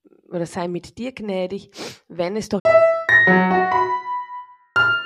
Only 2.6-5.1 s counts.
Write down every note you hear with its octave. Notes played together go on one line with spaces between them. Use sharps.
E5
A#6
F#3
F#4
B5
F6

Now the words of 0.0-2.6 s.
oder sei mit dir gnädig, wenn es doch